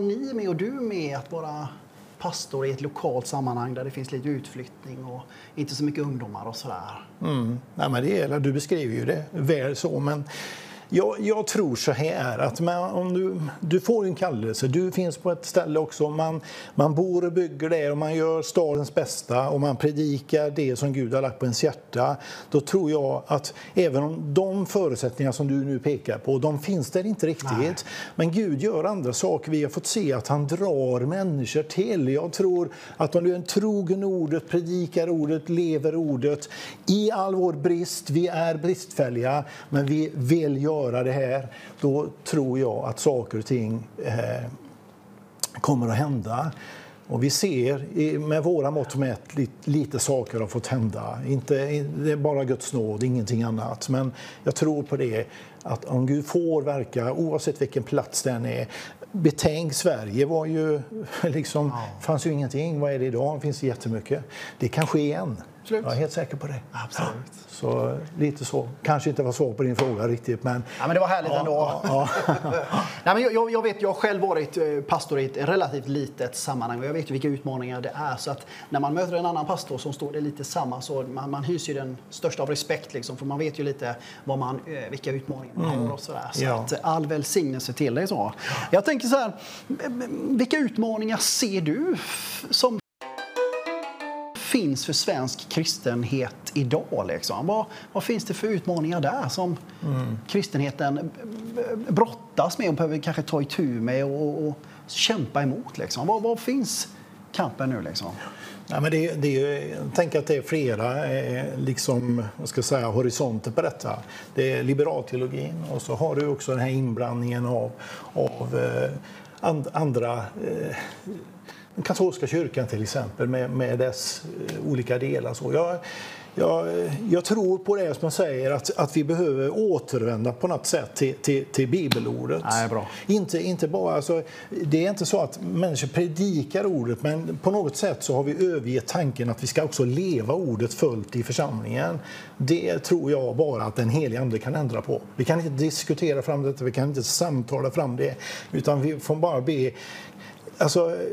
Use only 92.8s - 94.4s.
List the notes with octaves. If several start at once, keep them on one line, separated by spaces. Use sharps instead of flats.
C3
G5
B4
D#5
E4
C#4
D4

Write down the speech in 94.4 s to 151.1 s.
finns för svensk kristenhet idag? Eriksson. Vad, vad finns det för utmaningar där som mm. kristenheten brottas med och behöver kanske ta itu med och, och kämpa emot? Liksom? Vad, vad finns kampen nu? Liksom? Ja, men det, det är, jag tänker att det är flera eh, liksom, jag ska säga, horisonter på detta. Det är liberalteologin och så har du också den här inblandningen av, av eh, and, andra eh, den katolska kyrkan till exempel med, med dess eh, olika delar. Så jag, jag, jag, tror på det som jag säger, att, att vi behöver återvända på något sätt till, till, till bibelordet. Nej, bra. Inte, inte bara, alltså, det är inte så att människor predikar ordet, men på något sätt så har vi övergett tanken att vi ska också leva ordet fullt i församlingen. Det tror jag bara att den helige Ande kan ändra på. Vi kan inte diskutera fram detta, vi kan inte samtala fram det, utan vi får bara be Alltså,